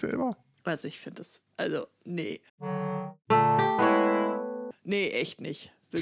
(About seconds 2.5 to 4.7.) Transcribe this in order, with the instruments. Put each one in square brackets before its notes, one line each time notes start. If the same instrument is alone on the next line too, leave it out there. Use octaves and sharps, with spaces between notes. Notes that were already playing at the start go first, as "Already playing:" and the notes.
[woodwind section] D3 D#3 F#3
[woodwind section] A#2 D3 [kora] A3
[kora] G4
[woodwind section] G#3 E4 [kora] B3 C#5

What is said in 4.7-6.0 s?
nee, echt nicht. Was